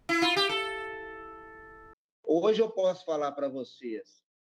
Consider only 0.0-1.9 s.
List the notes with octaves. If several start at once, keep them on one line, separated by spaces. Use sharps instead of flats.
E4
F4
G4
A4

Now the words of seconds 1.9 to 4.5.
hoje eu posso falar para vocês,